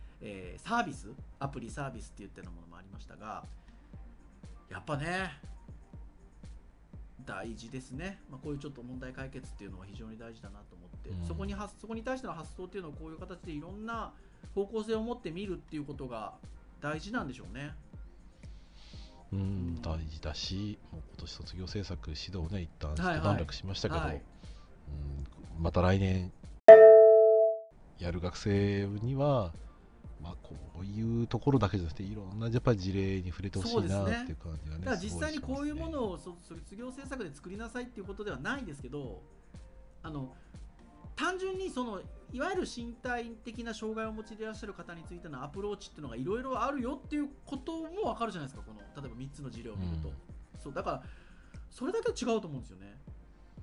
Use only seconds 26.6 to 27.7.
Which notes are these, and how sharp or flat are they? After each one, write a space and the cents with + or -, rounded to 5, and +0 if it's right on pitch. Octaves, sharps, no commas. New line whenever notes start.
A4 +0 E5 +0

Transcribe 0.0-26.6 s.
えーサービスアプリサービスって言ってのものもありましたがやっぱね大事ですね、まあ、こういうちょっと問題解決っていうのは非常に大事だなと思って、うん。そこに発そこに対しての発想っていうのをこういう形でいろんな方向性を持って見るっていうことが大事なんでしょうね。うん。大事だしもう今年卒業制作指導ね一旦段落しましたけど、はい。うん。また来年